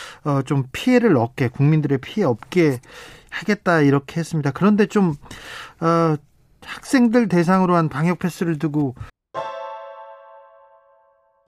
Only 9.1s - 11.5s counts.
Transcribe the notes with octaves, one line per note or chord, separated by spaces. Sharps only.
C5 C#5 E5 A5